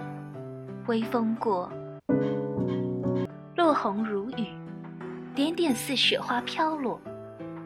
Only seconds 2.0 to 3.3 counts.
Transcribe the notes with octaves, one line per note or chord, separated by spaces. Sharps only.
C#3 G#3 D4 B4
B2 F#3 C#4
B2 F#3 C#4 C#5